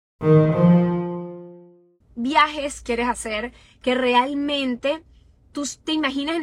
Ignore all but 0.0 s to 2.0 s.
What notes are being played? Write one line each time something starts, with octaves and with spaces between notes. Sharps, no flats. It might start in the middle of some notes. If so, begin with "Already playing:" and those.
D#3
F3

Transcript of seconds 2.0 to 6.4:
viajes quieres hacer que realmente tú te imaginas en